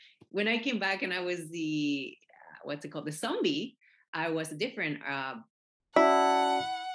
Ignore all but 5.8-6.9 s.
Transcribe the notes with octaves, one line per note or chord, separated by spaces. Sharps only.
C#4 E4 F#4 D5 F#5 A5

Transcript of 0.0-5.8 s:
When i came back and i was the uh, what's it called? The zombie i was a different uh,